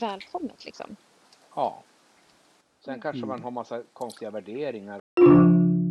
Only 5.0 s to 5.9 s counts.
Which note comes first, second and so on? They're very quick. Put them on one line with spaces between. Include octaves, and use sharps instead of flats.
F4 D4 C#3 F3